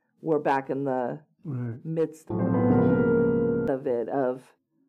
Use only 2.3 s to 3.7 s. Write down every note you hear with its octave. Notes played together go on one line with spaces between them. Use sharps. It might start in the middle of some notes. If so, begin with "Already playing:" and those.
Already playing: B1 A2 F3
C4 C5
B3 B4
C#2 C#3 F3 A#4
B4
A#3 A#4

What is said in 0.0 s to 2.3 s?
we're back in the Right. midst